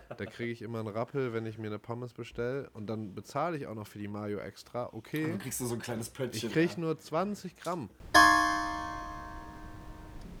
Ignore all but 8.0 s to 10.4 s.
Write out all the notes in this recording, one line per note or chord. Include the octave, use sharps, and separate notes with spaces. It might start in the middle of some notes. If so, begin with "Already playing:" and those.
D#4 D5 F5 G#5 C6 C#6